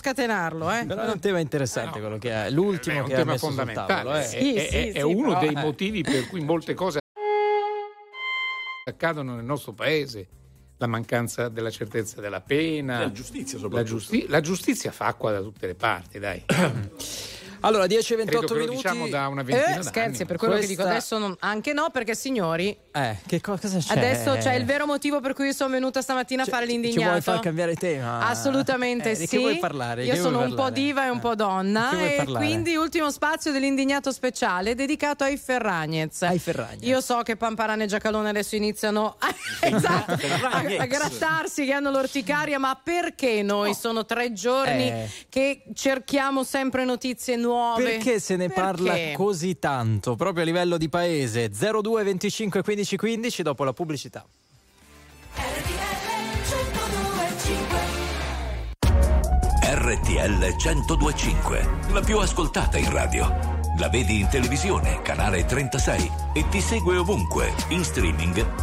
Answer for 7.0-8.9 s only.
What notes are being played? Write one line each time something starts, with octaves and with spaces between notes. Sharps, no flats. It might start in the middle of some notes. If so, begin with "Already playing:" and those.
G#4
C6